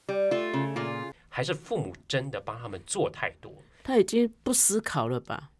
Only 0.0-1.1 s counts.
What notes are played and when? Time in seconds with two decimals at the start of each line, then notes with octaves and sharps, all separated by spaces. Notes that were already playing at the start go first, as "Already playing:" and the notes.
0.09 G3
0.31 A3 F4
0.54 C#3
0.76 A#2 F4